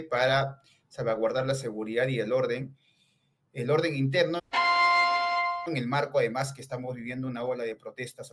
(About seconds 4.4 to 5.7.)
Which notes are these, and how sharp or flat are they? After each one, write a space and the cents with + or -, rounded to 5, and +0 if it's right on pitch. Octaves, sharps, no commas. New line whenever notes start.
F5 +0 C6 +0